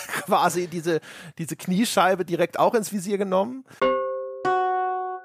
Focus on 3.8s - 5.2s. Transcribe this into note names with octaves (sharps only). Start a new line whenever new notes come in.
G4 C5
F#4